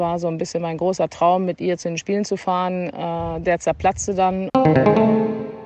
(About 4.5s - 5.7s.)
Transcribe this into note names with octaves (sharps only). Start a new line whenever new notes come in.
C4
D#3
C3
G#3
A3